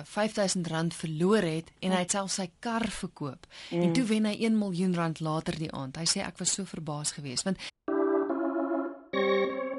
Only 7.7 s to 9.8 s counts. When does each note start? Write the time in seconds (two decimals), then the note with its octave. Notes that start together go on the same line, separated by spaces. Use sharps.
7.88 D4 E4 G4
8.29 C#4 E4 F4
9.13 G3 C4 C#5 C#6 A#6
9.50 C4 C#5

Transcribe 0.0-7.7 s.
R5000 verloor het en hy het self sy kar verkoop. Mm. En toe wen hy 1 miljoen rand later die aand. Hy sê ek was so verbaas geweest want